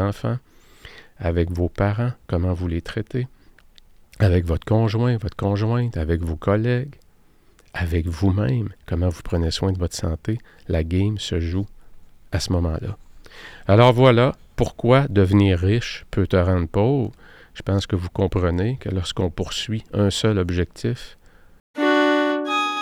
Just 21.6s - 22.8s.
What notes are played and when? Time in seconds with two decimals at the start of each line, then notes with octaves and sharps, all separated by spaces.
21.77 D4 F#4
22.47 G#5 D#6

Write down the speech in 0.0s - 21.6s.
enfants, avec vos parents, comment vous les traitez, avec votre conjoint, votre conjointe, avec vos collègues, avec vous-même, comment vous prenez soin de votre santé. La game se joue à ce moment-là. Alors voilà pourquoi devenir riche peut te rendre pauvre. Je pense que vous comprenez que lorsqu'on poursuit un seul objectif